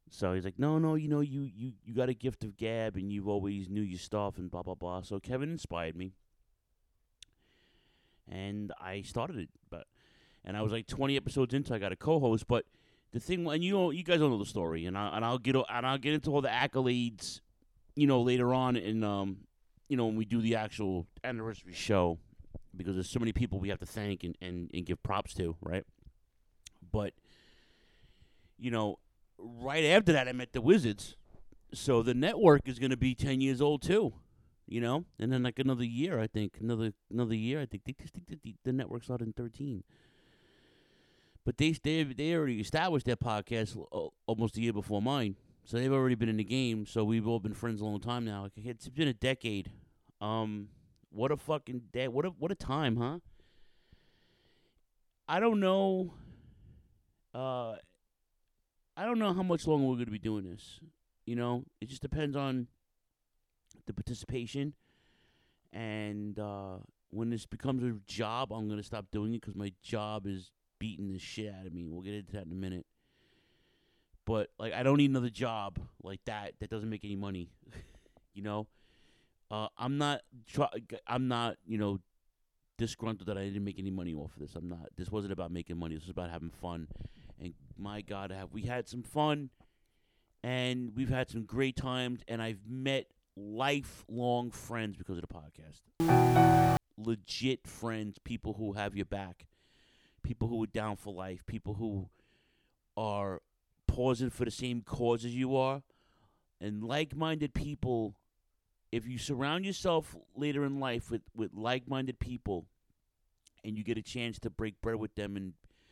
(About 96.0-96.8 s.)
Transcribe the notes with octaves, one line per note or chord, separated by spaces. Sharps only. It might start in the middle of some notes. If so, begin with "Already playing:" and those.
Already playing: E3
B2 G5
E2 F#5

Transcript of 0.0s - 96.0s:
So he's like, no, no, you know, you you you got a gift of gab, and you've always knew your stuff, and blah blah blah. So Kevin inspired me, and I started it, but and I was like 20 episodes into, I got a co-host, but the thing, and you know, you guys don't know the story, and I and I'll get and I'll get into all the accolades, you know, later on and um, you know, when we do the actual anniversary show, because there's so many people we have to thank and and, and give props to, right? But you know, right after that, I met the Wizards, so the network is going to be 10 years old too. You know, and then like another year, I think another another year. I think they just think that the, the network started in 13. But they they they already established their podcast uh, almost a year before mine, so they've already been in the game. So we've all been friends a long time now. Like, it's been a decade. Um, what a fucking day! What a what a time, huh? I don't know. Uh, I don't know how much longer we're going to be doing this. You know, it just depends on the participation. And uh, when this becomes a job, I'm going to stop doing it because my job is beating the shit out of me. We'll get into that in a minute. But like, I don't need another job like that that doesn't make any money. you know, uh, I'm not. Try- I'm not. You know, disgruntled that I didn't make any money off of this. I'm not. This wasn't about making money. This was about having fun. And my God, have we had some fun? And we've had some great times. And I've met lifelong friends because of the podcast.